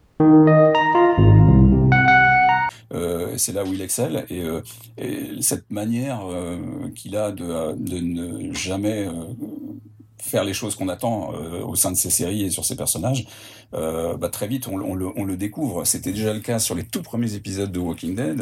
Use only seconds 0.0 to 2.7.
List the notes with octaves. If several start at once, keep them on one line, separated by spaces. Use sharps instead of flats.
D#3
D#5
A#5
F4
G#1
C2
C3
F#5
F#5
A#5